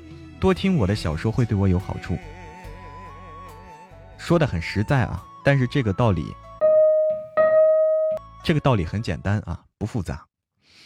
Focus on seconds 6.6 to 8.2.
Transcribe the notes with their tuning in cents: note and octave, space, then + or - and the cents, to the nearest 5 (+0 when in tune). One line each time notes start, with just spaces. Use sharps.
D#5 +0
D#5 +20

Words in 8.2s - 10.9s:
这个道理很简单啊，不复杂。